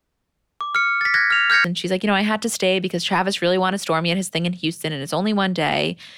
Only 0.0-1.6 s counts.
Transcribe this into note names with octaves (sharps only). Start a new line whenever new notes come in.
D6
F6 C#7
A6 B6
F#6 G#6 A#6
F6 F7
F6 G6 G#6 A#6 C#7